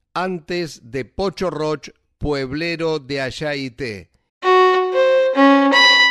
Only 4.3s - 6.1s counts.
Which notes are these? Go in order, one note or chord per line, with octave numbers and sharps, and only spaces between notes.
F#4
C5
C#4
B5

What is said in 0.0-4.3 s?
antes de Pocho Roch, pueblero de Ayaité,